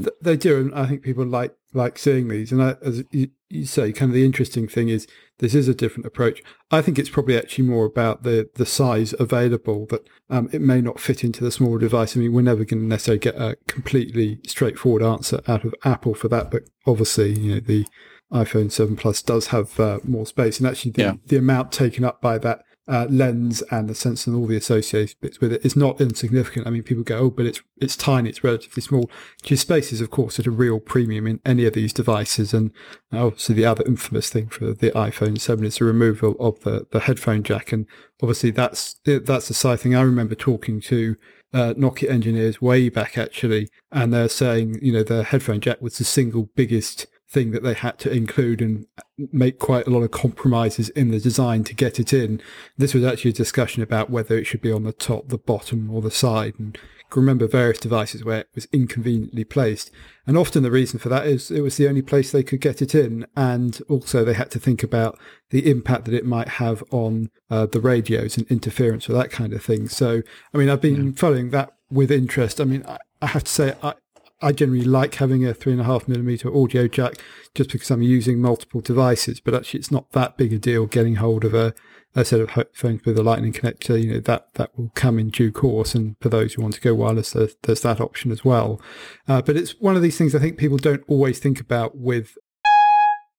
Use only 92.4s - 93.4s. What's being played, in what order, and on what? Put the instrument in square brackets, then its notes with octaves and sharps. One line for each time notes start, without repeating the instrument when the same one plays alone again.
[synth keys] G#5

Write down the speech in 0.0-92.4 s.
They, they do, and I think people like like seeing these. And I, as you, you, say, kind of the interesting thing is this is a different approach. I think it's probably actually more about the the size available that um, it may not fit into the smaller device. I mean, we're never going to necessarily get a completely straightforward answer out of Apple for that, but obviously, you know, the iPhone 7 Plus does have uh, more space, and actually, the, yeah. the amount taken up by that uh, lens and the sensor and all the associated bits with it is not insignificant. I mean, people go, oh, but it's it's tiny, it's relatively small. Your space is, of course, at a real premium in any of these devices. And obviously, the other infamous thing for the iPhone 7 is the removal of the, the headphone jack. And obviously, that's that's the side thing. I remember talking to uh, Nokia engineers way back actually, and they're saying, you know, the headphone jack was the single biggest thing that they had to include and make quite a lot of compromises in the design to get it in. This was actually a discussion about whether it should be on the top, the bottom, or the side. And can remember various devices where it was inconveniently placed. And often the reason for that is it was the only place they could get it in. And also they had to think about the impact that it might have on uh, the radios and interference or that kind of thing. So, I mean, I've been yeah. following that with interest. I mean, I, I have to say, I, I generally like having a three and a half millimeter audio jack just because I'm using multiple devices, but actually it's not that big a deal getting hold of a, a set of headphones with a lightning connector. You know, that, that will come in due course. And for those who want to go wireless, there's, there's that option as well. Uh, but it's one of these things I think people don't always think about with